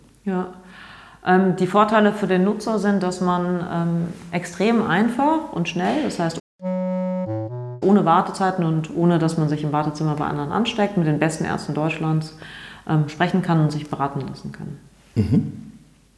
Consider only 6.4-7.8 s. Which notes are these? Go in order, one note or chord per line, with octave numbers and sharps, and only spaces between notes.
F#3
A2
B2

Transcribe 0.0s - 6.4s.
Ja, die Vorteile für den Nutzer sind, dass man ähm, extrem einfach und schnell, das heißt